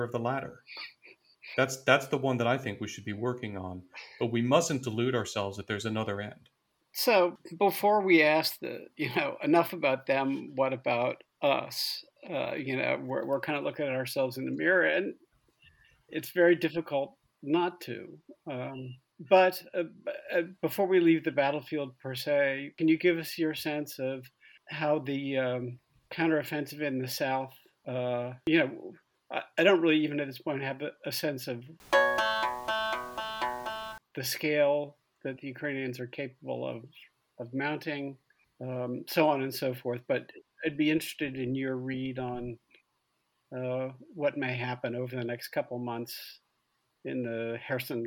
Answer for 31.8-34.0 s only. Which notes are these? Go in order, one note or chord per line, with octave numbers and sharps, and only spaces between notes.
B2 C#5
A3
B2
A3
B2
A3
B2
A3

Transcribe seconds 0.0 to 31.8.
of the latter. That's that's the one that I think we should be working on. But we mustn't delude ourselves that there's another end. So before we ask the, you know, enough about them, what about us? Uh, you know, we're, we're kind of looking at ourselves in the mirror, and it's very difficult not to. Um, but uh, uh, before we leave the battlefield per se, can you give us your sense of how the um, counteroffensive in the South, uh, you know, I, don't really even at this point have a, a, sense of